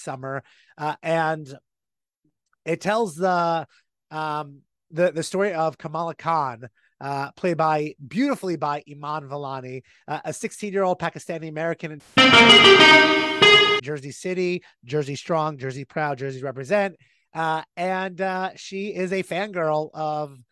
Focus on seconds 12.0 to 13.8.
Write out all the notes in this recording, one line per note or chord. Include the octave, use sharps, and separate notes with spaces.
C4
A#3
G#4
G4
D#4
G#4